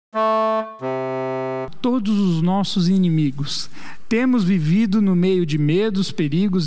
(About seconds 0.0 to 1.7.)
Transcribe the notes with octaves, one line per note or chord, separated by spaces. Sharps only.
A3
C3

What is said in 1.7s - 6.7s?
todos os nossos inimigos. Temos vivido no meio de medos, perigos,